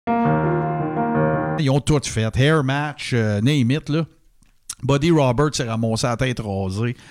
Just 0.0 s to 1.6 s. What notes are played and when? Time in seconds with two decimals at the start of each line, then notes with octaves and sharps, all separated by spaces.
0.07 A#3
0.25 D#2
0.44 F4
0.61 F4
0.80 D#3
0.97 A#3
1.15 D#2
1.34 D#3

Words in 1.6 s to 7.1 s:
Ils ont tout fait. Hair match, euh, name it. Buddy Roberts s'est ramassé la tête rasée.